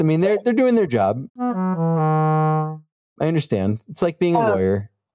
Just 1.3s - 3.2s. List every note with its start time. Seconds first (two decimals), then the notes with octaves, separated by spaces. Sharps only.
1.38 B3
1.53 F#3
1.75 E3
1.98 D#3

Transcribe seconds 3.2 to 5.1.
I understand. It's like being a um, lawyer.